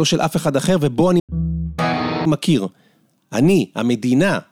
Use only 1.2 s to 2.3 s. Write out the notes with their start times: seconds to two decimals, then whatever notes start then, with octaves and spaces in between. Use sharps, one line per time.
1.29 D2 E3
1.79 B2 E3 A4 C#5 E5
1.93 E2 D#3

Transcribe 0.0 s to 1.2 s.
של אף אחד אחר, ובו אני